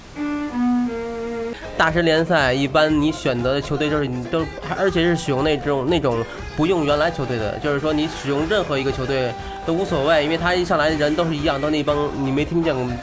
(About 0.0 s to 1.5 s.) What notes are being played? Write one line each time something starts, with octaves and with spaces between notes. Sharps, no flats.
D4
B3
A#3